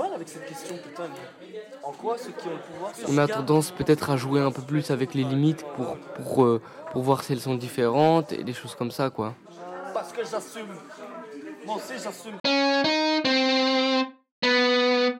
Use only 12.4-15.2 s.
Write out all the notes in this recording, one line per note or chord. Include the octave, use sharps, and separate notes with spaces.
C#4
D#4
C4
B3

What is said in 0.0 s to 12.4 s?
mal avec cette question, putain. En quoi ceux qui ont le pouvoir On a tendance peut-être à jouer un peu plus avec les limites pour, pour, euh, pour voir si elles sont différentes et des choses comme ça, quoi. Parce que j'assume. Moi aussi, j'assume